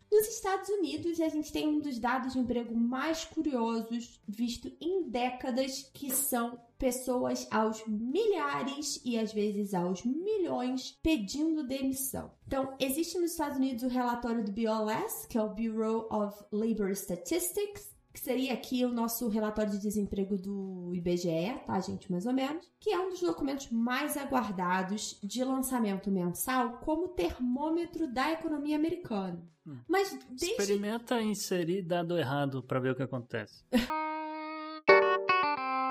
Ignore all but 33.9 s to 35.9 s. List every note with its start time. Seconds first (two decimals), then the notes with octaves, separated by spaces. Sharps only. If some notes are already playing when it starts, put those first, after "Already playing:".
Already playing: D#4
34.88 F#4 G4 A#4 D5 A5
35.02 F#4
35.29 F#4
35.43 D4
35.57 C4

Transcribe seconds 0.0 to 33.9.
Nos Estados Unidos, a gente tem um dos dados de emprego mais curiosos visto em décadas, que são pessoas aos milhares e às vezes aos milhões pedindo demissão. Então, existe nos Estados Unidos o relatório do BLS, que é o Bureau of Labor Statistics, que seria aqui o nosso relatório de desemprego do IBGE, tá, gente, mais ou menos, que é um dos documentos mais aguardados de lançamento mensal como termômetro da economia americana. Hum. Mas desde... Experimenta inserir dado errado pra ver o que acontece.